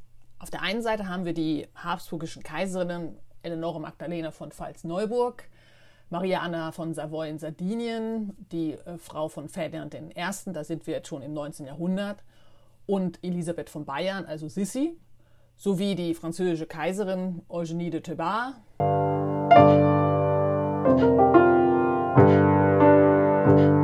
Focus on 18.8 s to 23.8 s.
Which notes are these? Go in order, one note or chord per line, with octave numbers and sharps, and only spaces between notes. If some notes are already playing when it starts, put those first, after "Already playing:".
Already playing: G2 D3 F5
F5
G2 D3 D5
F2 C3 C5
A#4
G4
F4
G2 D3
D4
G2 D3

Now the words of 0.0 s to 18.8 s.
Auf der einen Seite haben wir die habsburgischen Kaiserinnen Eleonore Magdalena von Pfalz-Neuburg, Maria Anna von Savoy in Sardinien, die äh, Frau von Ferdinand I., da sind wir jetzt schon im 19. Jahrhundert, und Elisabeth von Bayern, also Sissi, sowie die französische Kaiserin Eugénie de Thouars,